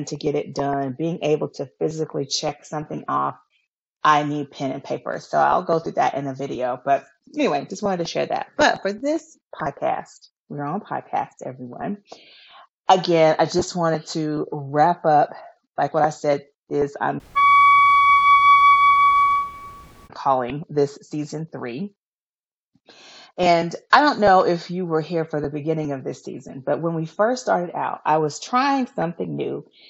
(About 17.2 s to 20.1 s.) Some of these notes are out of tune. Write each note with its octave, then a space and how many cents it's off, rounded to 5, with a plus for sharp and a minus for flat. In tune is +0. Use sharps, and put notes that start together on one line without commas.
C#6 +35